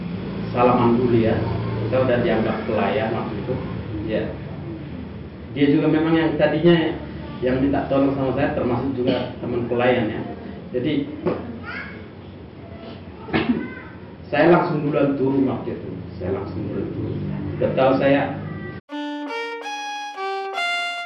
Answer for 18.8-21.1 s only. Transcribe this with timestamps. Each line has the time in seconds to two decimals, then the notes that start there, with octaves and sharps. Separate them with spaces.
18.90 D4
19.28 A#4
19.63 G#5
20.16 G4
20.54 F5